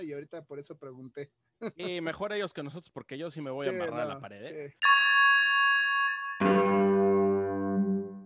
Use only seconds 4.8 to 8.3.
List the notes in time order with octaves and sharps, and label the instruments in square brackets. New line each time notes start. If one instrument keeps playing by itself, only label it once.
[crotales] C#6 G#6 A6 F7
[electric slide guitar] G2 G3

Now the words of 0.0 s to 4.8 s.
y ahorita por eso pregunté. Y mejor ellos que nosotros, porque yo sí me voy Sí, a amarrar a la pared. ¿eh?